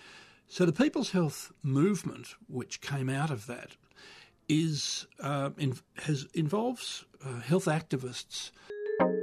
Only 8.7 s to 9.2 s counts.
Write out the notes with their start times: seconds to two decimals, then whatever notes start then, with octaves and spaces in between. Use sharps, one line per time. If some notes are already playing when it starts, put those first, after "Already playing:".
Already playing: G#4
8.86 A4
9.00 F#3 C4 D#4